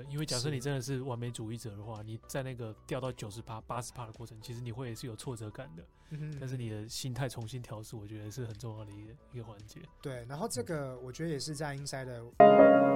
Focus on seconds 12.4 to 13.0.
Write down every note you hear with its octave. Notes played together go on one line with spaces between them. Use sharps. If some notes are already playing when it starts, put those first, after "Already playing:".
Already playing: C#3 G#3 D#5 F5
C#4 D#5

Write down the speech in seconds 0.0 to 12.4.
因为假设你真的是完美主义者的话，你在那个掉到九十八、八十趴的过程，其实你会也是有挫折感的。但是你的心态重新调试，我觉得是很重要的一个一个环节。对，然后这个我觉得也是在 Inside 的，